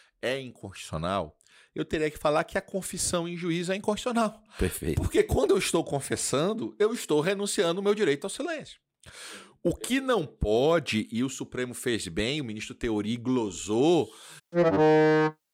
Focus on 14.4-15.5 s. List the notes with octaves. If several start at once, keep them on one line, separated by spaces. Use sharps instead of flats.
F3
E3
G2
D#3